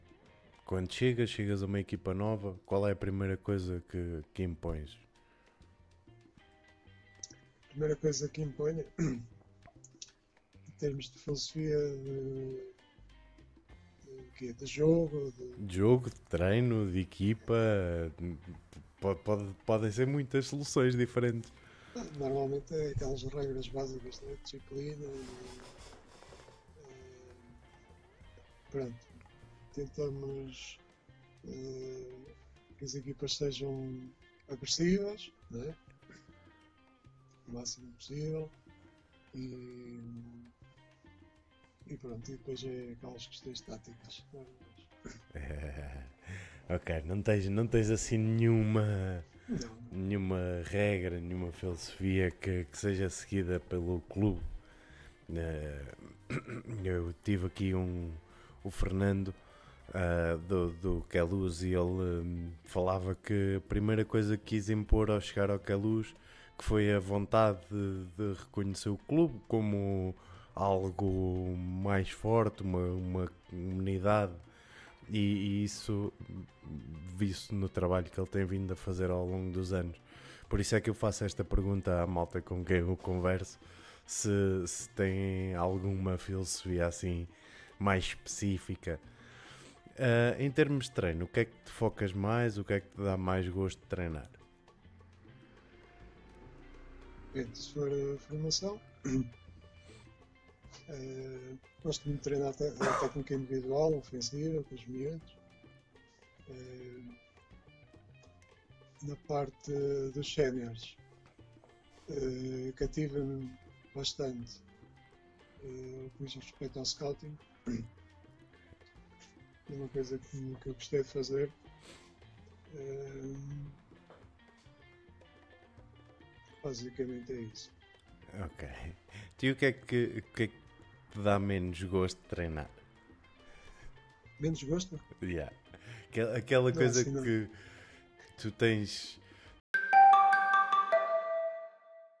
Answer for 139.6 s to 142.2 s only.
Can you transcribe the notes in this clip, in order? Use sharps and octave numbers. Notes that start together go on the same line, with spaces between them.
G6
G5
D6
G6
D6
D6
E5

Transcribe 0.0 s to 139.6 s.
Quando chegas, chegas a uma equipa nova, qual é a primeira coisa que, que impões? A primeira coisa que imponho, em termos de filosofia de, de, de jogo, de... de... jogo, de treino, de equipa, pode, pode, podem ser muitas soluções diferentes. Normalmente é aquelas regras básicas da disciplina. E, pronto tentamos uh, que as equipas sejam agressivas, né? o máximo possível. E, e pronto, e depois é aquelas questões táticas. É, ok, não tens, não tens assim nenhuma. Nenhuma regra, nenhuma filosofia que, que seja seguida pelo clube. Uh, eu tive aqui um, o Fernando uh, do, do Queluz e ele um, falava que a primeira coisa que quis impor ao chegar ao Queluz que foi a vontade de, de reconhecer o clube como algo mais forte, uma, uma comunidade e, e isso visto no trabalho que ele tem vindo a fazer ao longo dos anos. Por isso é que eu faço esta pergunta à malta com quem eu converso, se, se têm alguma filosofia assim mais específica. Uh, em termos de treino, o que é que te focas mais? O que é que te dá mais gosto de treinar? Se for formação, uh, gosto de treinar a técnica individual, ofensiva, com os miúdos. Uh, na parte dos séniores, uh, cativa-me bastante uh, com respeito ao scouting. É uma coisa que, que eu gostei de fazer. Basicamente é isso. Ok. E o que é que, que, é que te dá menos gosto de treinar? Menos gosto? Yeah. Aquela, aquela coisa assim, que tu tens